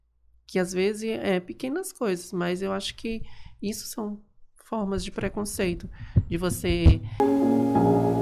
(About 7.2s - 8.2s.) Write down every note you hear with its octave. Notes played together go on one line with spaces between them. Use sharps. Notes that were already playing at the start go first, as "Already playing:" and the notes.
Already playing: C#4 G#4 G#5
A#2
A#1 G#4 G#5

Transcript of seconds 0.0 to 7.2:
Que às vezes é pequenas coisas, mas eu acho que isso são formas de preconceito, de você